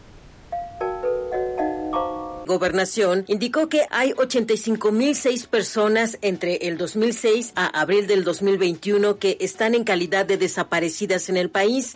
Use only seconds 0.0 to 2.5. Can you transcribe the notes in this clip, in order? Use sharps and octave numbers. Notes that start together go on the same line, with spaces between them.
F5
F#4 A#4 D5 G5 A5
A4 B4
F#4 C#5 D#5 F#5
D#4 D5 D#5 F5 F#5 A5
C5 F5 A5 A#5 C#6 D6